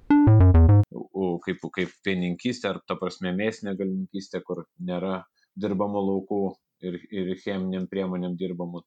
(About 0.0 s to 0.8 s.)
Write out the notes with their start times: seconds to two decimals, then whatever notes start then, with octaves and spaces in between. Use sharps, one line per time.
0.10 D4
0.27 A2
0.40 F#2
0.54 E2
0.69 G#2